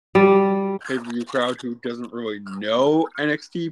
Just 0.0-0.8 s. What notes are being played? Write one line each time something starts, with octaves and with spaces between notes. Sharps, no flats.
G3